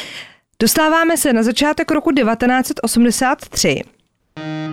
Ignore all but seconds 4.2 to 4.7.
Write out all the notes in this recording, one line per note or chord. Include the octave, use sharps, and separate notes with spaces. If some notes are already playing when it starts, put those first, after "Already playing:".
D#3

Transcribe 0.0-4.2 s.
Dostáváme se na začátek roku 1983.